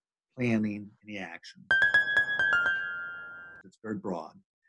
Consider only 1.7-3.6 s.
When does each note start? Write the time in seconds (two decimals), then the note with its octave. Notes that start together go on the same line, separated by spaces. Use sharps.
1.71 G6
1.82 G#6
1.94 G#6
2.17 G#6
2.39 G6
2.53 F6
2.66 G6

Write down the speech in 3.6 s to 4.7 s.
It's very broad.